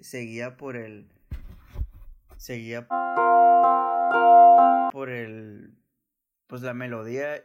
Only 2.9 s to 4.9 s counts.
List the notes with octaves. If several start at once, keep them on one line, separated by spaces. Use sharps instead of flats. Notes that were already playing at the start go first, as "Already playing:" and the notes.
Already playing: C4 F4
F4 A#4
C4
F4 A#4 F5
C4